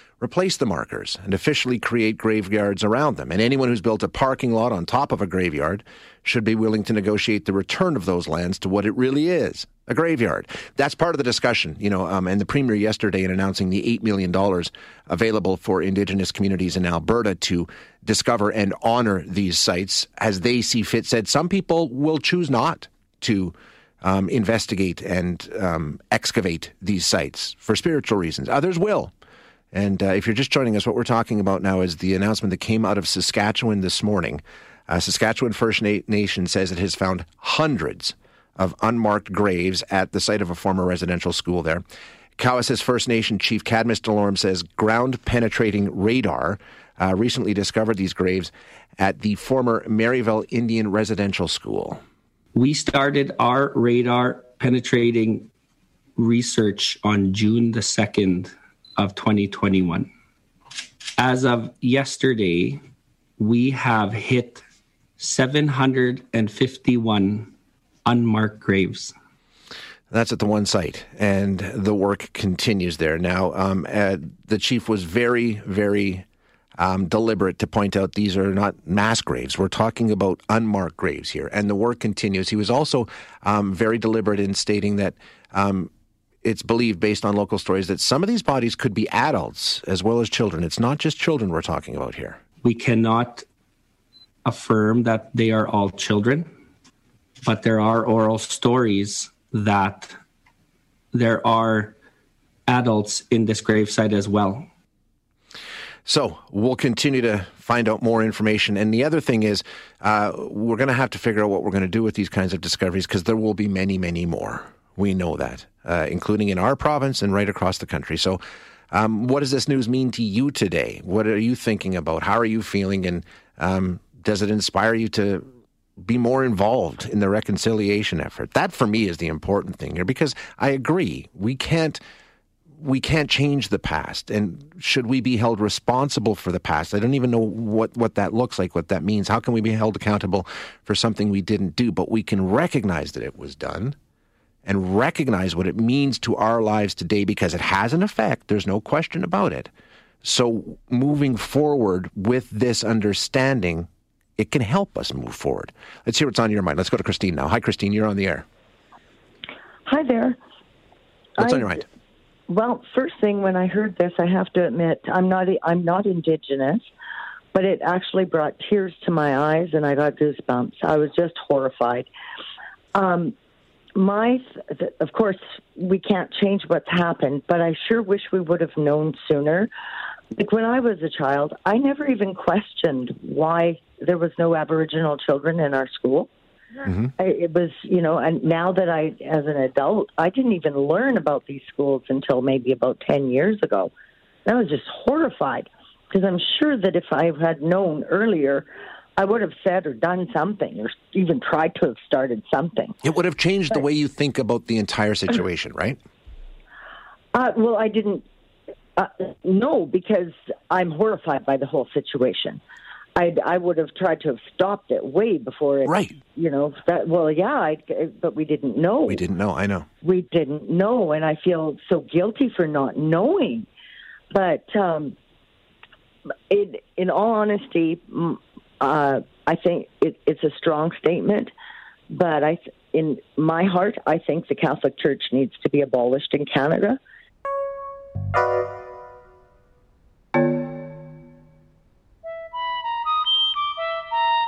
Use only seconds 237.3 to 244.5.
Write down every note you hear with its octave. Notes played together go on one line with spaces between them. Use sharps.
C#5
G1
F#4 B4 D5 D#5 F5
D#3 B3 F4 C#5 D5
E5
B5
A#5
D#6
G7
D6
E5
A#5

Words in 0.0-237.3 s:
replace the markers and officially create graveyards around them. And anyone who's built a parking lot on top of a graveyard should be willing to negotiate the return of those lands to what it really is a graveyard. That's part of the discussion, you know. Um, and the premier yesterday, in announcing the eight million dollars available for Indigenous communities in Alberta to discover and honor these sites as they see fit, said some people will choose not to um, investigate and um, excavate these sites for spiritual reasons. Others will. And uh, if you're just joining us, what we're talking about now is the announcement that came out of Saskatchewan this morning. Uh, Saskatchewan First Na- Nation says it has found hundreds of unmarked graves at the site of a former residential school there. Cowessess First Nation Chief Cadmus Delorme says ground penetrating radar uh, recently discovered these graves at the former Marieval Indian Residential School. We started our radar penetrating research on June the 2nd of 2021. As of yesterday, we have hit 751 unmarked graves. That's at the one site, and the work continues there. Now, um, uh, the chief was very, very um, deliberate to point out these are not mass graves. We're talking about unmarked graves here, and the work continues. He was also um, very deliberate in stating that um, it's believed, based on local stories, that some of these bodies could be adults as well as children. It's not just children we're talking about here. We cannot affirm that they are all children, but there are oral stories that there are adults in this gravesite as well. So we'll continue to find out more information. And the other thing is, uh, we're going to have to figure out what we're going to do with these kinds of discoveries because there will be many, many more. We know that, uh, including in our province and right across the country. So, um, what does this news mean to you today? What are you thinking about? How are you feeling? And um, does it inspire you to be more involved in the reconciliation effort? That, for me, is the important thing here because I agree. We can't we can't change the past. And should we be held responsible for the past? I don't even know what, what that looks like, what that means. How can we be held accountable for something we didn't do? But we can recognize that it was done and recognize what it means to our lives today because it has an effect. There's no question about it. So moving forward with this understanding, it can help us move forward. Let's hear what's on your mind. Let's go to Christine now. Hi, Christine. You're on the air. Hi there. What's I, on your mind? Well, first thing when I heard this, I have to admit I'm not I'm not indigenous, but it actually brought tears to my eyes and I got goosebumps. I was just horrified. Um, my, th- of course, we can't change what's happened, but I sure wish we would have known sooner. Like when I was a child, I never even questioned why there was no Aboriginal children in our school. Mm-hmm. I, it was, you know, and now that I, as an adult, I didn't even learn about these schools until maybe about 10 years ago. And I was just horrified because I'm sure that if I had known earlier, I would have said or done something or even tried to have started something. It would have changed but, the way you think about the entire situation, right? Uh, well, I didn't. Uh, no, because I'm horrified by the whole situation. I I would have tried to have stopped it way before it. Right. You know that. Well, yeah, I, but we didn't know. We didn't know. I know. We didn't know, and I feel so guilty for not knowing. But um, it, in all honesty, uh, I think it, it's a strong statement. But I, in my heart, I think the Catholic Church needs to be abolished in Canada